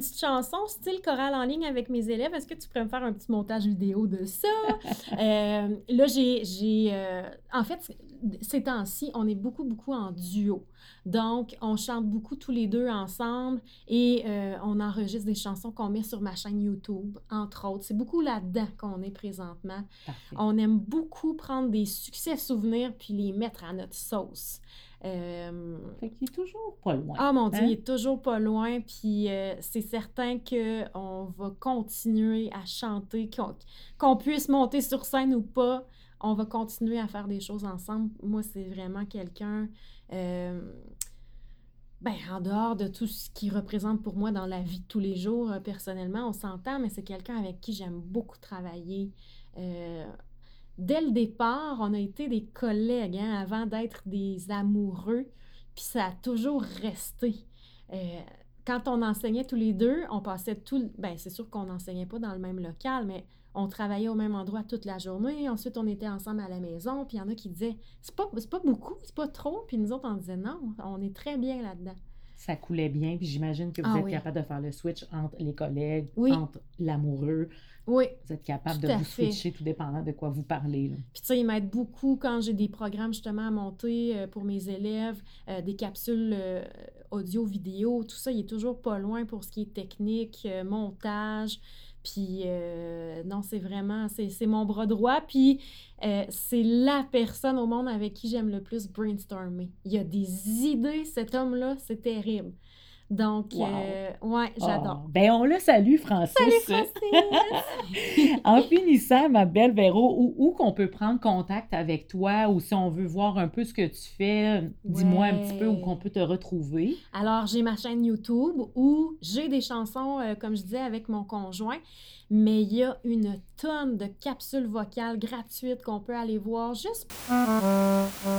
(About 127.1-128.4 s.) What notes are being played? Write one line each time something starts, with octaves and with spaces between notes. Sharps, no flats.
B3
A3
G3
G3